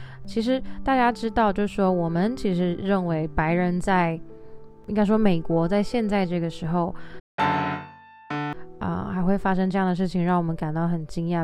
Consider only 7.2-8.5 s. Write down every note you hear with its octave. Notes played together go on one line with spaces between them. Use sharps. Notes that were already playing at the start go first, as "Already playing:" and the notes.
F#1 F#2 D3 A5
D3